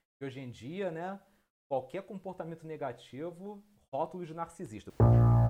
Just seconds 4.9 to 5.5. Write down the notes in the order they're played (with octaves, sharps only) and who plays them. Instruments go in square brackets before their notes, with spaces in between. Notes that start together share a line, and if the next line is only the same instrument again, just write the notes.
[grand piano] A#1